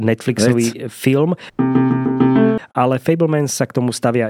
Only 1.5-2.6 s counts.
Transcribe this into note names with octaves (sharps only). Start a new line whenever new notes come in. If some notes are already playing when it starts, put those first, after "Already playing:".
C3
C3
C3
C3
C3
A3